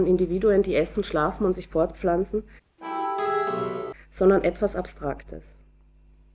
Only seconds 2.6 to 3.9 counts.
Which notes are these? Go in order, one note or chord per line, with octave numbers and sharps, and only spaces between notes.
E4 G4 A4 G5
G#4 E5
B1